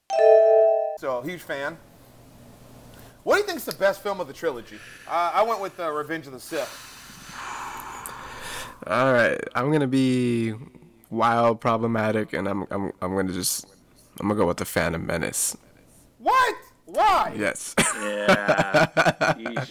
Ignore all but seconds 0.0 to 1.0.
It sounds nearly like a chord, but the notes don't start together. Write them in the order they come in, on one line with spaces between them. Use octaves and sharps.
G5 E5 D#5 A4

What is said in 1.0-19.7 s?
So huge fan. What do you think is the best film of the trilogy? Uh, I went with uh, Revenge of the Sith. All right, I'm gonna be wild, problematic, and I'm I'm I'm gonna just I'm gonna go with the Phantom Menace. What? Why? Yes. Yeah.